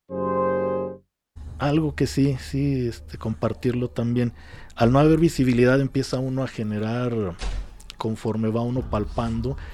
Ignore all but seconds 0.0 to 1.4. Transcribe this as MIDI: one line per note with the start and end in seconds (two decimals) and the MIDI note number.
0.11 0.92 30
0.11 0.92 42
0.11 0.92 67
0.11 0.92 68
0.11 0.92 72